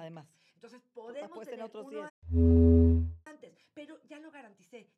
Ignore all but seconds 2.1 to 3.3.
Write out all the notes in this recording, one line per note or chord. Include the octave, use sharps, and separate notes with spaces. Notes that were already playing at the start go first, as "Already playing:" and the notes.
E2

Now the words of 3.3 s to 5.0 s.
antes. Pero ya lo garanticé.